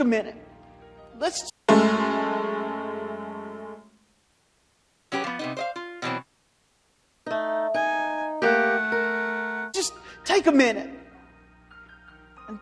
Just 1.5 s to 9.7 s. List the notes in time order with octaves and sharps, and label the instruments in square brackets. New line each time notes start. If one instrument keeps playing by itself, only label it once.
[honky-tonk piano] F#2 G#3 A3
[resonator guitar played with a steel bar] F#3 C#4 G4 G#4 B4
F3 B3
C3 B3 D#4
C5 D#5 F5
F4
B2 E3 F#3 C4
[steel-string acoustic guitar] A3 D#4
[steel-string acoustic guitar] D#4 [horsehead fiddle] G#5
[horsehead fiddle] A3 F#5 [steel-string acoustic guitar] A#3 G4
[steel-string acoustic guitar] A#4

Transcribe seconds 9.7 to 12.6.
just take a minute and